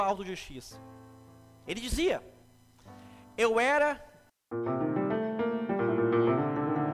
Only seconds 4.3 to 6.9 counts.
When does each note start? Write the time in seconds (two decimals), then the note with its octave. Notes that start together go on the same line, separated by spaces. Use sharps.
4.51 A#2
4.66 C3
4.80 D#3
4.96 G3
5.10 A3
5.39 A#3
5.69 G3
5.79 A#2
5.88 A2
5.98 A#2
6.12 A#2
6.27 C3
6.37 D3
6.56 D3
6.67 D#3
6.76 D3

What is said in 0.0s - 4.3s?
autojustiça. Ele dizia: Eu era